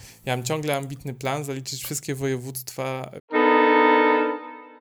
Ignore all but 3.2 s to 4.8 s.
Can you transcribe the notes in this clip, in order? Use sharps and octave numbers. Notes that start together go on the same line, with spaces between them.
B3 D4 D#4 A4 A#4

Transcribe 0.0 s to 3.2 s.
Ja mam ciągle ambitny plan zaliczyć wszystkie województwa,